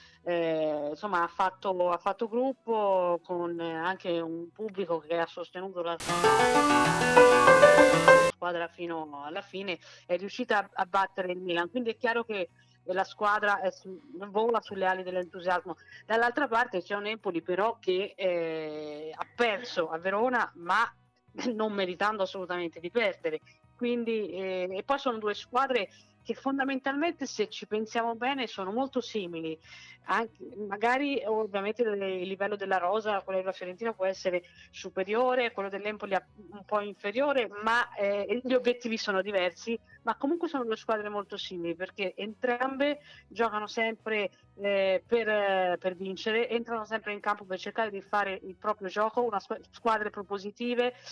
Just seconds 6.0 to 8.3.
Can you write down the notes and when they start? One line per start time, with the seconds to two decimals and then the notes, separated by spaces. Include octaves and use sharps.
6.09 F3
6.24 C3 A4
6.39 B3
6.55 D4
6.70 B2
6.85 E2
7.01 B3
7.16 D4 B4
7.31 B2
7.47 E2 C5
7.62 B3 D5
7.78 D4 C5
7.93 E3
8.08 C5